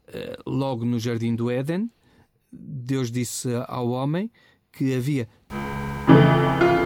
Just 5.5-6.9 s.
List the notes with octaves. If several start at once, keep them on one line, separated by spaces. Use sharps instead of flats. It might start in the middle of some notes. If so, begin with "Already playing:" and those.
Already playing: C#2
F2 C#3 E3 A3
F4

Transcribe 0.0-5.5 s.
logo no jardim do Éden, Deus disse ao homem que havia